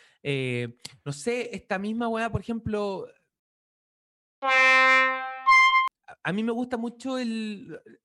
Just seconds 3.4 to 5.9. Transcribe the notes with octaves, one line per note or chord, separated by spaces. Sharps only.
C4
C6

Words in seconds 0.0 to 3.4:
Eh, no sé, esta misma weá, por ejemplo,